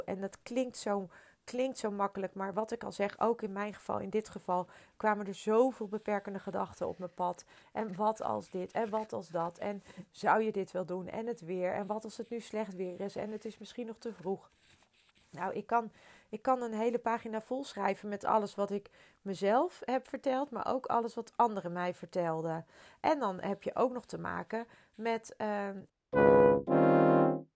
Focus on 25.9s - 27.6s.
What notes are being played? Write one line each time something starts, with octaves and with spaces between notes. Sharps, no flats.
G#1 C#2 B4
D#3 G3 C4 C#4 F4